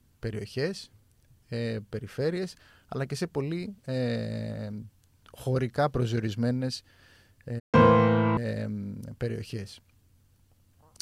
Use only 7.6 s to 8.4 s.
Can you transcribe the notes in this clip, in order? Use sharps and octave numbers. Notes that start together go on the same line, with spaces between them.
A2 E3 A#3 C5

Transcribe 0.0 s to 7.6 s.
περιοχές, περιφέρειες αλλά και σε πολύ χωρικά προσδιορισμένες